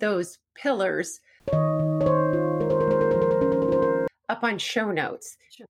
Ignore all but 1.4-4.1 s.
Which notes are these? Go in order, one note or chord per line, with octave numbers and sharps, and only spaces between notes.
C#5
D#3 D#5
D#3
C#5
D#3 C5
F4
G#3 A#4
C5
A#4
G#3 C5
A#4
F3 C5
A#4
C5
C#4 A#4
C5
A#4
F4 C5
A#4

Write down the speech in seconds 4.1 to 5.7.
up on show notes sure.